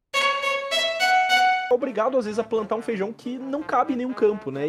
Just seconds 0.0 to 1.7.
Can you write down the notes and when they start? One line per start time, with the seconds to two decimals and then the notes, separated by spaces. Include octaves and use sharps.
0.14 C#5
0.43 C#5
0.71 E5
1.00 F#5
1.29 F#5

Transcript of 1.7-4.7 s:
obrigado às vezes a plantar um feijão que não cabe em nenhum campo, né?